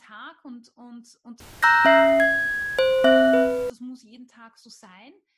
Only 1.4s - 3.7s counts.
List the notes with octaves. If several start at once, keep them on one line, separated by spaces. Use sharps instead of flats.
A#5 E6 F#6 G6 A#6
C#4 E5 C7
G#6
C5
C4 E5 F#6
B4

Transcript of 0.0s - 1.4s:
Tag und, und, und